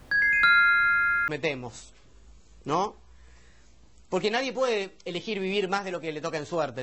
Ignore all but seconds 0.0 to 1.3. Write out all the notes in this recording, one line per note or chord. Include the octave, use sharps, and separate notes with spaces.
G#6
C7
D#7
F6